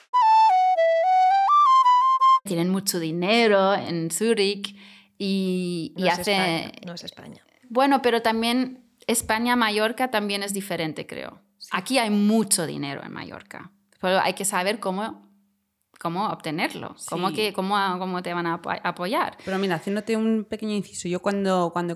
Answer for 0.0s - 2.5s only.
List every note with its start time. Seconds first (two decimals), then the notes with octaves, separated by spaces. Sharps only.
0.14 B5
0.22 A5
0.50 F#5
0.77 E5
1.04 F#5
1.31 G5
1.48 D6
1.66 C6
1.84 B5
2.02 C6
2.20 C6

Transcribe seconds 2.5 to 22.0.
tienen mucho dinero en Zurich y, y No es hace... España, no es España. Bueno, pero también España-Mallorca también es diferente, creo. Aquí hay mucho dinero en Mallorca, pero hay que saber cómo, cómo obtenerlo, cómo, Sí. que, cómo, cómo te van a apo- apoyar. Pero mira, haciéndote un pequeño inciso, yo cuando, cuando